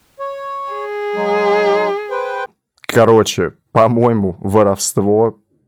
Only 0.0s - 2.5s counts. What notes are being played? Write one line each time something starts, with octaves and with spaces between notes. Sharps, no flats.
C#5
G#4
F#3 G#3 D#4
B4 C5 G5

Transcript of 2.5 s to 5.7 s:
Короче, по-моему, воровство,